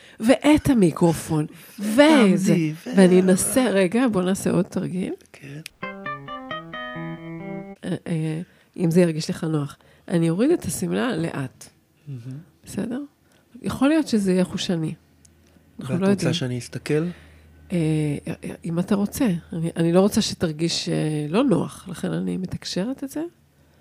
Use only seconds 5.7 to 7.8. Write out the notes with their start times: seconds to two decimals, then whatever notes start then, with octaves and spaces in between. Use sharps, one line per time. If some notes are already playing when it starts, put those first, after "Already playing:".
5.83 G3 C5
6.06 C#3 D5
6.28 C4 D5
6.51 E3 D#5
6.73 B3 D#5
6.95 E3
7.17 E3
7.40 G3